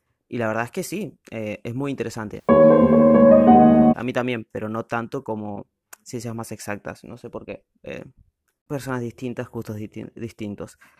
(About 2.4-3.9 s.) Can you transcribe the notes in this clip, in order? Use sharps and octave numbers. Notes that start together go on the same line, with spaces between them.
D#2 C#5
C5
D#2
C#5
G#3 C#5
D#5
D#2 F#5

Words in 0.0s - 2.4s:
Y la verdad es que sí, es muy interesante.